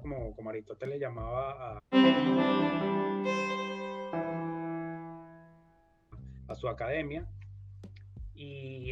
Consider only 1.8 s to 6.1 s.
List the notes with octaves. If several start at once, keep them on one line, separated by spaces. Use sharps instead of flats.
G3 C4
E3
D3
G3
E3 D4
G3
E3
E3
G3
C5
E3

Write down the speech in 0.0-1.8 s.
como, como Aristóteles llamaba